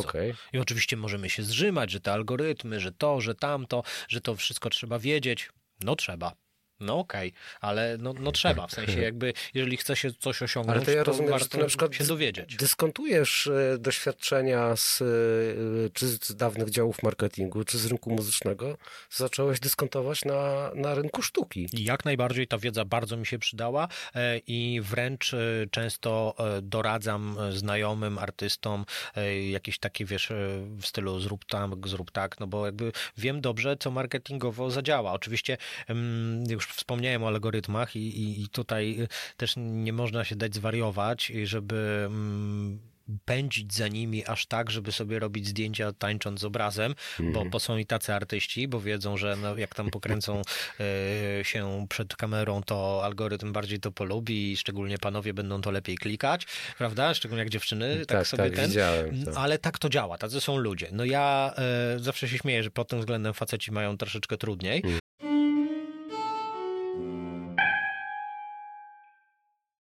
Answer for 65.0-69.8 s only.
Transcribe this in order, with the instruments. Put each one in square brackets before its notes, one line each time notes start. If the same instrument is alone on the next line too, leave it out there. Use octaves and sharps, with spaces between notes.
[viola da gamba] D4
D#4
A4
F#4
F2
[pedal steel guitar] G5 G#5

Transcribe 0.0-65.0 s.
Okej. I oczywiście możemy się zrzymać, że te algorytmy, że to, że tamto, że to wszystko trzeba wiedzieć. No trzeba. No okej, ale no, no trzeba, w sensie jakby, jeżeli chce się coś osiągnąć, Ale to ja rozumiem, że warto na przykład się dowiedzieć. dyskontujesz e, doświadczenia z, e, czy z dawnych działów marketingu, czy z rynku muzycznego. Zacząłeś dyskontować na, na rynku sztuki. Jak najbardziej ta wiedza bardzo mi się przydała e, i wręcz często doradzam znajomym artystom jakieś takie, wiesz, w stylu zrób tak, zrób tak, no bo jakby wiem dobrze, co marketingowo zadziała. Oczywiście em, już wspomniałem o algorytmach i, i, i tutaj też nie można się dać zwariować, żeby mm, pędzić za nimi aż tak, żeby sobie robić zdjęcia tańcząc z obrazem, bo, bo są i tacy artyści, bo wiedzą, że no, jak tam pokręcą e, się przed kamerą, to algorytm bardziej to polubi i szczególnie panowie będą to lepiej klikać, prawda? Szczególnie jak dziewczyny, tak, Tak, sobie tak, ten. widziałem. Ale tak to działa, tacy są ludzie. No ja e, zawsze się śmieję, że pod tym względem faceci mają troszeczkę trudniej.